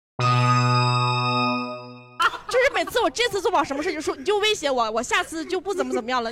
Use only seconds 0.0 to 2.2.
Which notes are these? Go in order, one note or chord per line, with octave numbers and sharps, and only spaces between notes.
B2 D#6 D#7 E7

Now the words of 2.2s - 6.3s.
就是每次我这次做不好什么事，就说你就威胁我，我下次就不怎么怎么样了。